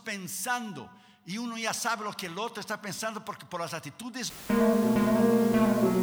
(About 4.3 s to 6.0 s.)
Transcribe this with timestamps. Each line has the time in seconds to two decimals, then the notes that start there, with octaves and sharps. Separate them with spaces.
4.49 G#3 A#3
4.60 A3
4.73 G#3
4.82 B2 A3
4.96 G#3
5.07 A3
5.15 G#3 A#3
5.31 A3
5.42 G#3
5.49 B2 A3
5.65 G#3
5.77 A3
5.83 F#3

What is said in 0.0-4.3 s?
pensando y uno ya sabe lo que el otro está pensando porque por las actitudes